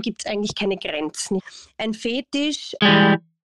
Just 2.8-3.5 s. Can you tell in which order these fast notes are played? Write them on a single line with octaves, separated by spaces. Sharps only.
G#3 G3 E3